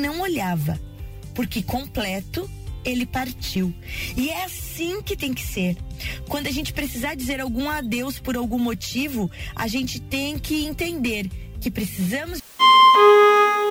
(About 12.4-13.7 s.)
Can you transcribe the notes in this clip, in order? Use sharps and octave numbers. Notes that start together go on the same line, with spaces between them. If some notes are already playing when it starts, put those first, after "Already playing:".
C6
G#4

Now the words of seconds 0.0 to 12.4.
não olhava, porque completo ele partiu. E é assim que tem que ser. Quando a gente precisar dizer algum adeus por algum motivo, a gente tem que entender que precisamos